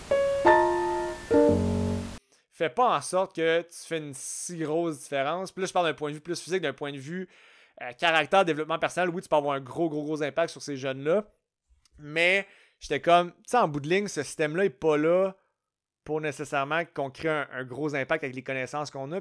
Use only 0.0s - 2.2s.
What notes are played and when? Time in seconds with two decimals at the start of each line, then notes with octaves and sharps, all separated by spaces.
0.11 C#5
0.45 F4 D#5 A5 A#5 A6
1.31 D4 A#4
1.48 F#1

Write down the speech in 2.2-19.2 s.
fait pas en sorte que tu fais une si grosse différence. Là, je parle d'un point de vue plus physique, d'un point de vue euh, caractère, développement personnel. Oui, tu peux avoir un gros, gros, gros impact sur ces jeunes-là. Mais j'étais comme, tu sais, en bout de ligne, ce système-là n'est pas là pour nécessairement qu'on crée un, gros impact avec les connaissances qu'on a.